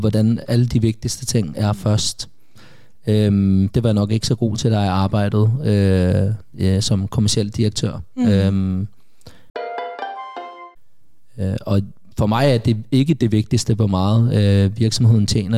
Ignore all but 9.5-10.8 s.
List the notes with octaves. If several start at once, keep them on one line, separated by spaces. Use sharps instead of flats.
A#4 B4 D#5 F5
B4
D5 G5
C6
F4 C5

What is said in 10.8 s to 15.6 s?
øh, og for mig er det ikke det vigtigste, hvor meget øh, virksomheden tjener,